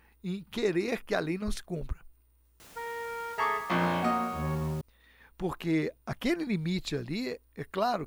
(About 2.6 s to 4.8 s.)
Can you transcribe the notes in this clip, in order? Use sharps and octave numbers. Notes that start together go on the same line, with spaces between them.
A#4
G#4 A4 E5 A#5 C#6 D6
A#1 F2 A#2 C#5
A#3 F#4 D#5
D#2